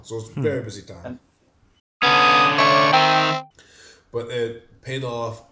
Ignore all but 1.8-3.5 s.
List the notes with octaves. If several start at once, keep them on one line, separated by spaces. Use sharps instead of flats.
D3 B3 C#4 D#6
A3 C#5 D5 E5
D#3 C4 E5 G5